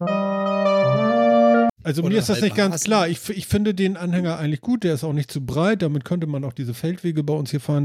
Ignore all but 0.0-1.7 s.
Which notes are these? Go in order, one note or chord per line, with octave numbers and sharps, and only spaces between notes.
F3
G3 D#5
D#5
D5
C3
A3
A#3
A#4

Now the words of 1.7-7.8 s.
also Oder mir ist das nicht ganz Hasen. klar. Ich, ich finde den Anhänger eigentlich gut. Der ist auch nicht zu breit. Damit könnte man auch diese Feldwege bei uns hier fahren.